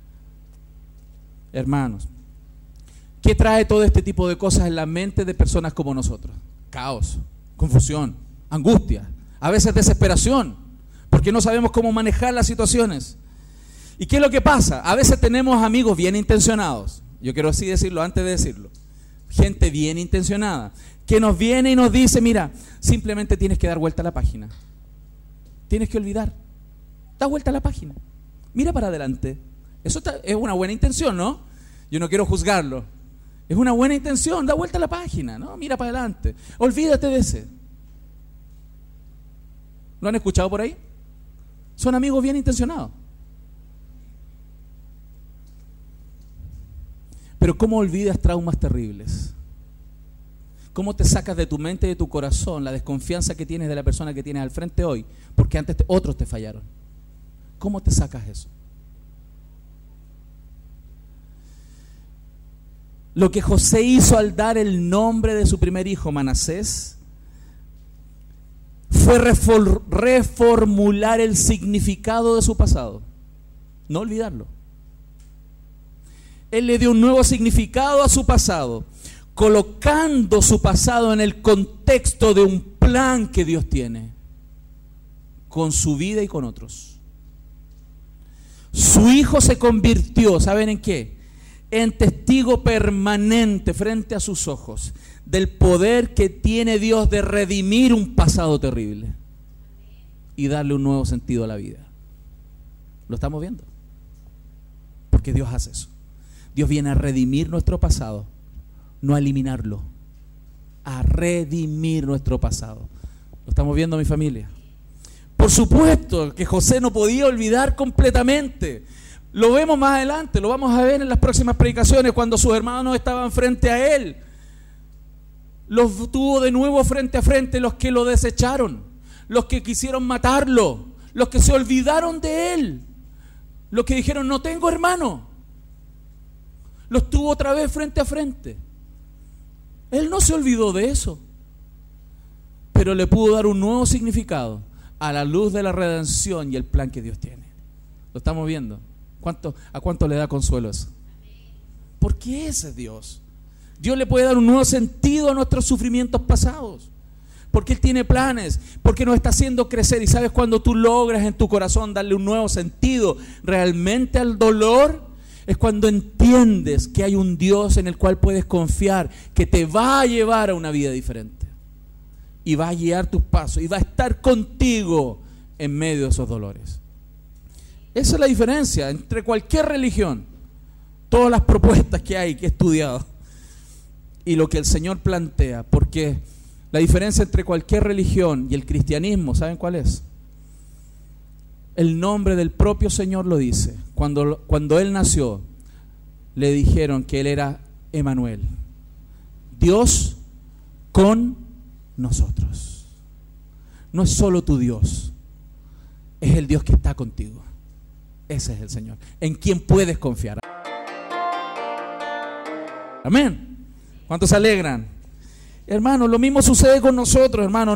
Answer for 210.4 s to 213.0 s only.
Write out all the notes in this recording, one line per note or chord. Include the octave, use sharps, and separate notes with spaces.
F3
A#3 D4 D5
F3 G4
A#3 D4 F4
F3 G4
A#3 D4
F3
A#3 D4
C3
D#3 A3
C3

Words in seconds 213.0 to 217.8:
Amén. ¿Cuántos se alegran? Hermano, lo mismo sucede con nosotros, hermano.